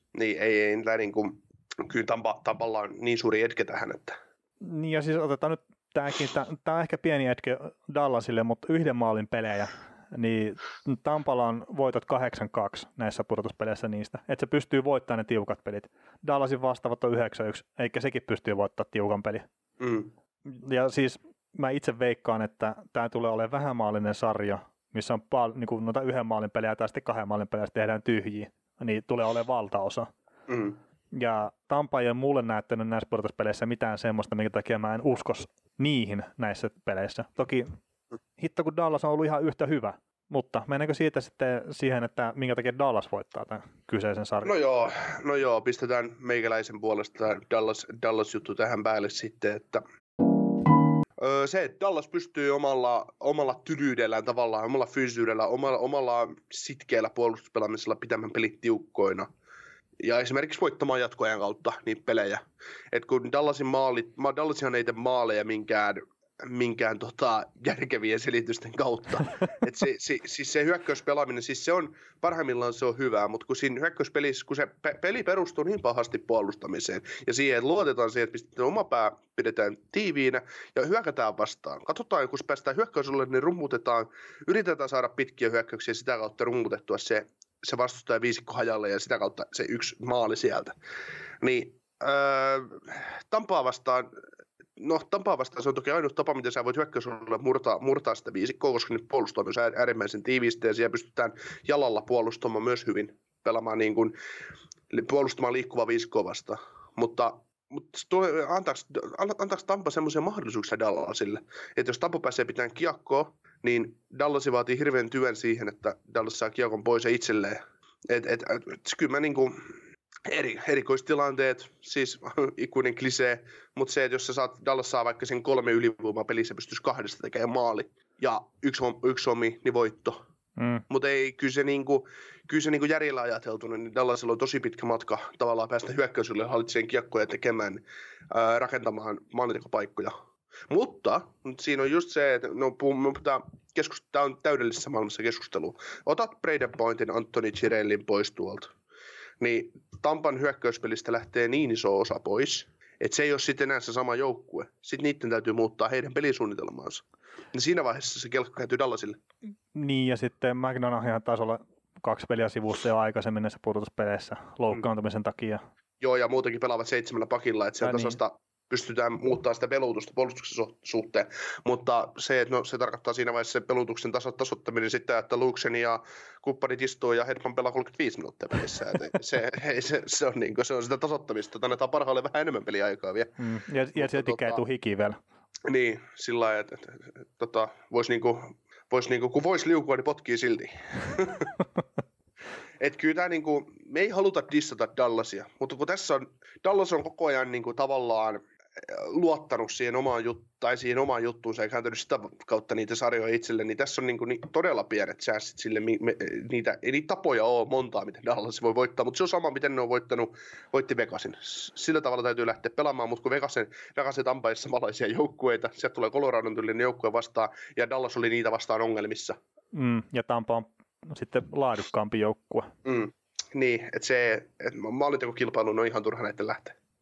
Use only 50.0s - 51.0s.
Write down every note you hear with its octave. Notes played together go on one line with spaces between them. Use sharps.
E3 G3 A#3 C#4
D#3 A#3 C#4 B5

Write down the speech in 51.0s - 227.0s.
öö, se, että Dallas pystyy omalla, omalla tyryydellään tavallaan, omalla fyysyydellä, omalla, omalla sitkeällä puolustuspelaamisella pitämään pelit tiukkoina– ja esimerkiksi voittamaan jatkoajan kautta niitä pelejä. Et kun Dallasin maalit, Dallasinhan ei tee maaleja minkään, minkään tota, järkevien selitysten kautta. Et se, se, siis se hyökkäyspelaaminen, siis se on, parhaimmillaan se on hyvää, mutta kun siinä hyökkäyspelissä, kun se pe- peli perustuu niin pahasti puolustamiseen ja siihen, että luotetaan siihen, että pistetään oma pää, pidetään tiiviinä ja hyökätään vastaan. Katsotaan, kun päästään hyökkäysulle, niin rummutetaan, yritetään saada pitkiä hyökkäyksiä ja sitä kautta rummutettua se se vastustaja viisikko hajalle ja sitä kautta se yksi maali sieltä. Niin öö, Tampaa vastaan, no Tampaa vastaan se on toki ainut tapa, miten sä voit hyökkäysuudella murtaa, murtaa sitä viisikkoa, koska nyt puolustaa myös äärimmäisen tiiviisti ja siellä pystytään jalalla puolustamaan myös hyvin, pelaamaan niin kuin, puolustamaan liikkuvaa viisikkoa vastaan. Mutta mutta antaako, Tampa semmoisia mahdollisuuksia Dallasille, että jos Tampa pääsee pitämään kiekkoa, niin Dallas vaatii hirveän työn siihen, että Dallas saa kiekon pois itselleen. Et, et, et, et, kyllä mä niinku, eri, erikoistilanteet, siis ikuinen klisee, mutta se, että jos sä saat, Dallas saa vaikka sen kolme ylivoimaa pelissä, se pystyisi kahdesta tekemään maali, ja yksi, yksi omi, niin voitto. Mm. Mutta ei, kyllä se, niinku, kyllä se niinku järjellä ajateltuna, niin Dallasilla on tosi pitkä matka tavallaan päästä hyökkäysylle hallitseen kiekkoja tekemään, ää, rakentamaan maalintekopaikkoja. Mutta siinä on just se, että no, tämä on täydellisessä maailmassa keskustelu. Otat Braden Pointin Anthony Girellin pois tuolta, niin Tampan hyökkäyspelistä lähtee niin iso osa pois, että se ei ole sitten enää se sama joukkue. Sitten niiden täytyy muuttaa heidän pelisuunnitelmaansa. Ja siinä vaiheessa se kelkka kääntyy Dallasille. Niin, ja sitten McDonaghan taisi olla kaksi peliä sivussa jo aikaisemmin näissä pudotuspeleissä loukkaantumisen mm. takia. Joo, ja muutenkin pelaavat seitsemällä pakilla, että sieltä niin pystytään muuttaa sitä pelutusta puolustuksen suhteen, mutta se, että no, se tarkoittaa siinä vaiheessa se pelutuksen taso, tasottaminen sitä, että Luuksen ja kumppanit istuu ja Hedman pelaa 35 minuuttia pelissä. se, ei, se, se, on niin kuin, se on sitä tasottamista, että annetaan parhaalle vähän enemmän peliaikaa vielä. Mm, ja, ja siltikään tota, hiki vielä. Niin, sillä lailla, että, että, että, että tota, voisi niinku, vois niinku, kun voisi liukua, niin potkii silti. että kyllä tämä niinku, me ei haluta dissata Dallasia, mutta kun tässä on, Dallas on koko ajan niinku tavallaan luottanut siihen omaan, jut- tai siihen omaan juttuunsa ja kääntänyt sitä kautta niitä sarjoja itselle, niin tässä on niin kuin, niin todella pienet säästit sille, me, me, niitä, ei niitä tapoja ole montaa, miten Dallas voi voittaa, mutta se on sama, miten ne on voittanut, voitti Vegasin. Sillä tavalla täytyy lähteä pelaamaan, mutta kun Vegasen, Vegasen Tampaissa samanlaisia joukkueita, sieltä tulee Coloradon tyylinen joukkue vastaan, ja Dallas oli niitä vastaan ongelmissa. Mm, ja Tampa on sitten laadukkaampi joukkue. Mm, niin, että se, että maalintekokilpailu on ihan turha näiden lähteä.